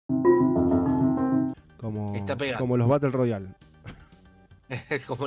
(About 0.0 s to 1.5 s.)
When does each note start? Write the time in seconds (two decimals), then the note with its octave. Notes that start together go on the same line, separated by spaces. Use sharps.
0.09 C3
0.25 C4 F4
0.40 C3
0.56 F2
0.71 F2
0.86 C3 D#4
1.01 C3
1.17 C4
1.32 C3